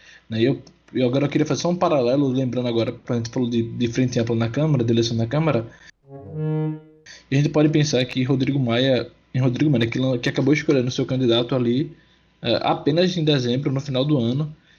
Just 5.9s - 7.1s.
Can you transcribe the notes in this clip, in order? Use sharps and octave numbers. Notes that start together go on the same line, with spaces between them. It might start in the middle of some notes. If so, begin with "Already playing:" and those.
C#3
G2
D#3